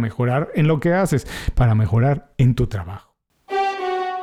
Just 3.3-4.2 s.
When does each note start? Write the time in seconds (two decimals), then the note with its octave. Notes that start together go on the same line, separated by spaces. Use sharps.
3.50 G4
3.81 F#4